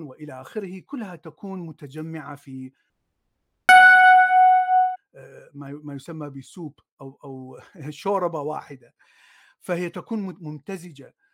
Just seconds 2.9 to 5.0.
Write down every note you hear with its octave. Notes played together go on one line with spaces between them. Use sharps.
F#5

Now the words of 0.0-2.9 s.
وإلى آخره كلها تكون متجمعة في